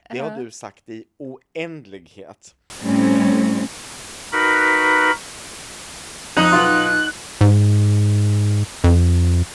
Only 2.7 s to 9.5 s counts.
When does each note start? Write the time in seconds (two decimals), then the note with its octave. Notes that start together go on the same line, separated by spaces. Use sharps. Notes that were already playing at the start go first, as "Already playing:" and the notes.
2.82 A2 G3 C4 C#4
4.32 D#4 F#4 A#4 B4 B5
6.37 F2 D#4 F#6
6.52 B1 F4 C6
7.41 G#2
8.84 F2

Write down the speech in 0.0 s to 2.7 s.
Det har Ja. du sagt i oändlighet.